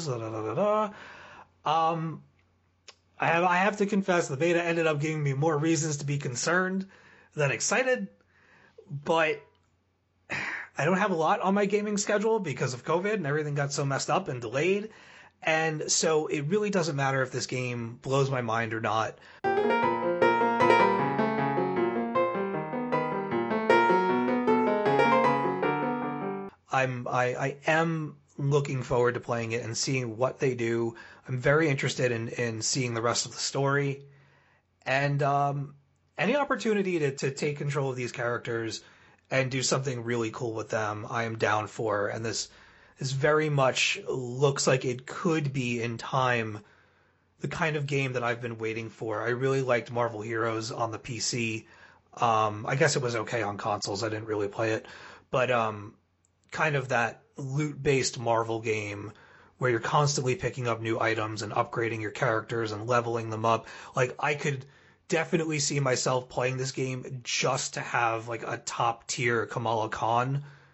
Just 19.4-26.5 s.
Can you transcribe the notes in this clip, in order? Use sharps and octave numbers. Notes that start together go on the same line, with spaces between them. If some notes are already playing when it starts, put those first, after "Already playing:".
A#2 G4
G#4
A#3
A#4
A#2 B4
F3
A#2 A#4
A#3
A#2 B4
A#4
G3 B4
C#3
A3
C#3
F#3
A#2
A#3
A#2 C5
G3
D#3
B3
D#3 B4
G3
A#2
A3
A#2 A#4
F#3
B2
B3
B2 A4
G#3
C#3 G#4
A#4
A#3
C5
C#3 B4
F#3
D3 A#4
B3
D3
G3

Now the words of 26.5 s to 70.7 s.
I'm I, I am looking forward to playing it and seeing what they do. I'm very interested in, in seeing the rest of the story. And um, any opportunity to, to take control of these characters and do something really cool with them, I am down for. And this this very much looks like it could be in time the kind of game that I've been waiting for. I really liked Marvel Heroes on the PC. Um, I guess it was okay on consoles. I didn't really play it, but um, kind of that loot based Marvel game where you're constantly picking up new items and upgrading your characters and leveling them up. Like I could definitely see myself playing this game just to have like a top tier Kamala Khan,